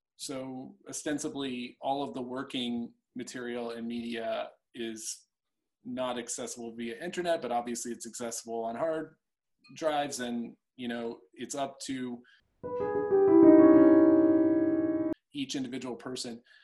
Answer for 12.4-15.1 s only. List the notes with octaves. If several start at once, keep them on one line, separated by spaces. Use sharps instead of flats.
B4
G#4
G#4
G4
E4
D#4
C#4
C#4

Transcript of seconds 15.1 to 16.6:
each individual person